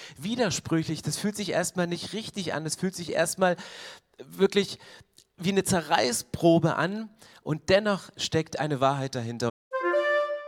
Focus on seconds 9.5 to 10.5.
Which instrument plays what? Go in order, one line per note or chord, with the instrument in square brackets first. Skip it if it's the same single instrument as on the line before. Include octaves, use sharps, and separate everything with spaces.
[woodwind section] C5
F4
D5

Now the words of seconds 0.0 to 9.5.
widersprüchlich, das fühlt sich erstmal nicht richtig an, es fühlt sich erstmal wirklich wie eine Zerreißprobe an und dennoch steckt eine Wahrheit dahinter.